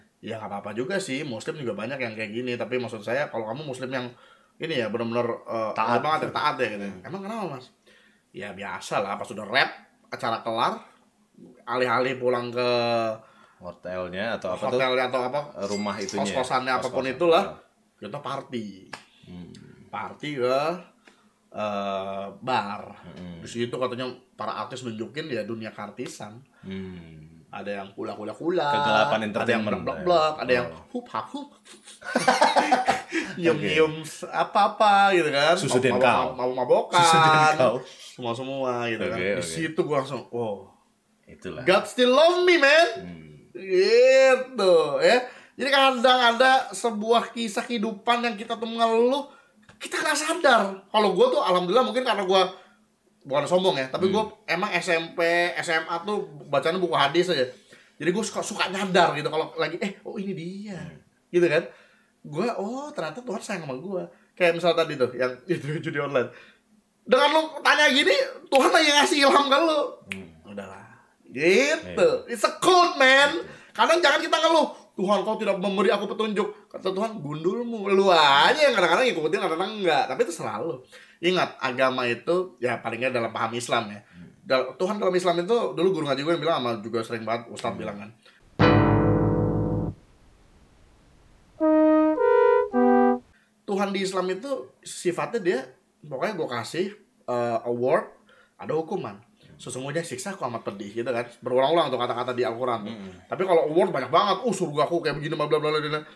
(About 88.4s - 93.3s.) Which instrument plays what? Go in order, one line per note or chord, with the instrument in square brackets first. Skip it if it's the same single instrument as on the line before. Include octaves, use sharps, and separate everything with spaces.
[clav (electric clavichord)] A1 G#2 D3 E3 B4
[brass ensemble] D#4 D#5
G#4 A#4 B4
B3 G4